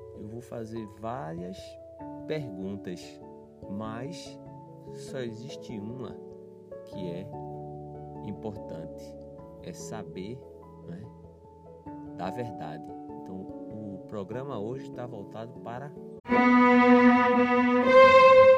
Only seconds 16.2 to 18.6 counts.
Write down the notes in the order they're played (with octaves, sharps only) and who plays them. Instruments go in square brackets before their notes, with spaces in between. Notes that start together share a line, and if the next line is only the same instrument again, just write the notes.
[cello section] B3
B3
C5